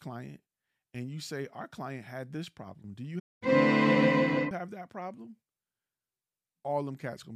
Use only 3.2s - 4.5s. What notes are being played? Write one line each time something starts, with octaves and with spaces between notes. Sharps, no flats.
D3 E3 A3 C4 B4 C5